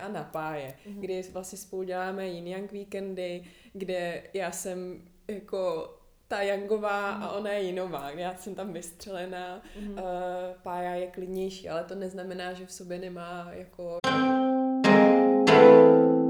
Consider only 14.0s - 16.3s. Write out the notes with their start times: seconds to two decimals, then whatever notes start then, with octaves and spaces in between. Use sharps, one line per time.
14.04 C4 G5
14.84 G#3 A#3 C4 D#5
15.47 E3 A3 B3 C4 F5 B5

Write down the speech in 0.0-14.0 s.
a na páje, mm. kdy vlastně spolu děláme yin yang víkendy, kde já jsem jako ta Yangová mm. a ona je jinová. Já jsem tam vystřelená, mm. uh, Pája je klidnější, ale to neznamená, že v sobě nemá jako